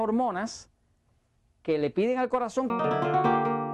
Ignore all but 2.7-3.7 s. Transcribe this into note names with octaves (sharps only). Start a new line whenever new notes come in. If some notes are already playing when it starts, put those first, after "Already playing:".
Already playing: F#3 A#3
D3 D#4
E4
D3 F4
F#4
A#3 F4 G4
A#3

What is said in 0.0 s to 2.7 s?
hormonas que le piden al corazón